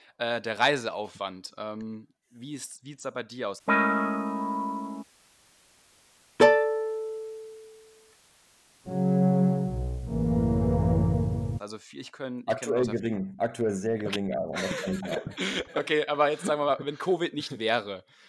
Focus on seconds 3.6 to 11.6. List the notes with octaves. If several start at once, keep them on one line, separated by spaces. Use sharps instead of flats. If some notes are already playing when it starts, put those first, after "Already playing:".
G#3 A3 C#4 E4 A#4 D#5
A4 D5 A5
C#3 F#3
B1
A1 F#2 C#3 E3 A#3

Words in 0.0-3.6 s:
äh, der Reiseaufwand. Ähm, wie ist wie da bei dir aus?